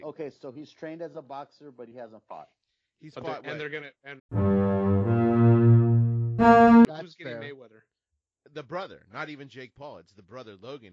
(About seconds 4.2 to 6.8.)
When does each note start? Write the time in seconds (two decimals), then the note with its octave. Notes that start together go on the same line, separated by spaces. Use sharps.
4.35 G2
5.03 A#2
6.40 A#3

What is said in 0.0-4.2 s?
okay, so he's trained as a boxer, but he hasn't fought. He's But they're- fought and what? they're gonna. And